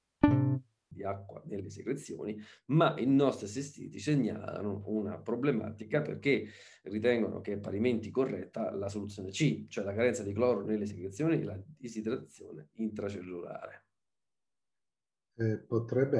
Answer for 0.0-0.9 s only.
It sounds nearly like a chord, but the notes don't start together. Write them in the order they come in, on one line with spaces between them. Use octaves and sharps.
D4 A2 C3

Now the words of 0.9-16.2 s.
di acqua nelle secrezioni, ma i nostri assistiti segnalano una problematica perché ritengono che è parimenti corretta la soluzione C, cioè la carenza di cloro nelle secrezioni e la disidratazione intracellulare. Eh, potrebbe